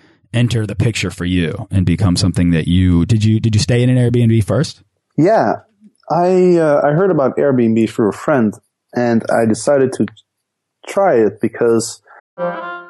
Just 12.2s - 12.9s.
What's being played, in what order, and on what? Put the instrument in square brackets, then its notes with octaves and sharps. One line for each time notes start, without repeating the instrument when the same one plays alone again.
[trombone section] F3 [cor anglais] G3
[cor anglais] E4
F4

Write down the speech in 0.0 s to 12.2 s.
enter the picture for you and become something that you did? You did you stay in an Airbnb first? Yeah, I uh, I heard about Airbnb through a friend, and I decided to try it because